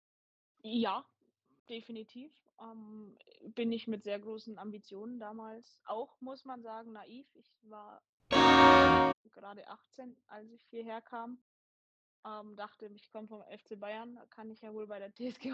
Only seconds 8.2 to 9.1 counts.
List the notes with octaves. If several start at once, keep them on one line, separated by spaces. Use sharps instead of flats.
E2 G#2 A#3 C#4 D#4 F#4 C#5